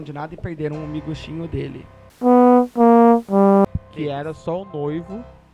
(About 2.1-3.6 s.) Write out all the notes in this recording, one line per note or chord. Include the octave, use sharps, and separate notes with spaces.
B3
A#3
G3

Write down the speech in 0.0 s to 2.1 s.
de nada e perderam um amigostinho dele.